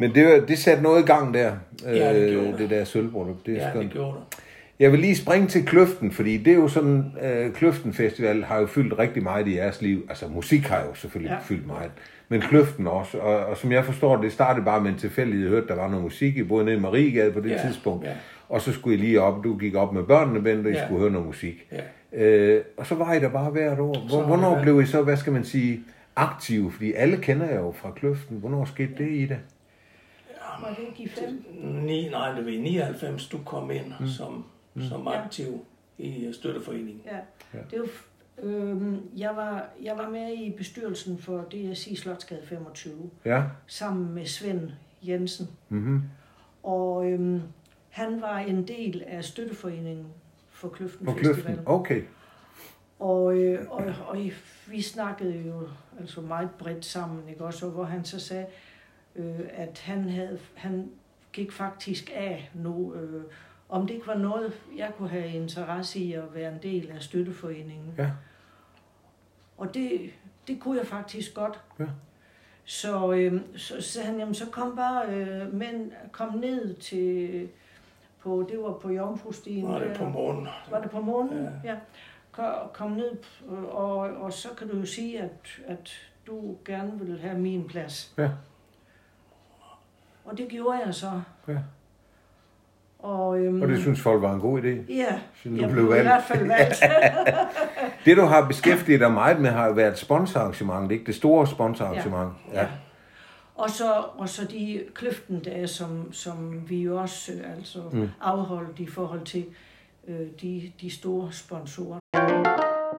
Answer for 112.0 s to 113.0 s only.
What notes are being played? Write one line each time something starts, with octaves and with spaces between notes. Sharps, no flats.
E3 F4 C#5 G5
F3 A#3 D4
F#4 A4 F5
D#4 D#5